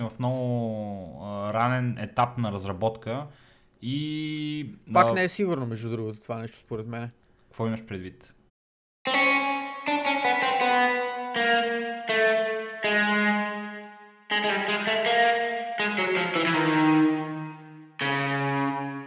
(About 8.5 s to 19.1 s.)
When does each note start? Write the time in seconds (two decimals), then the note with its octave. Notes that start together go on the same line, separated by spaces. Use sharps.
9.07 C4
9.14 C#4
9.87 D4
10.06 C#4
10.25 B3
10.43 C4
10.61 B3
11.36 A#3
12.10 A3
12.84 G#3
14.32 G#3
14.45 G#3
14.50 G3
14.69 G#3
14.87 A3
15.06 A#3
15.79 G#3
15.99 F#3
16.17 F3
16.35 E3
16.47 E3
16.54 D#3
18.02 C#3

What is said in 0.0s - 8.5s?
в много а, ранен етап на разработка и... Пак а... не е сигурно, между другото, това нещо според мен. Какво имаш предвид,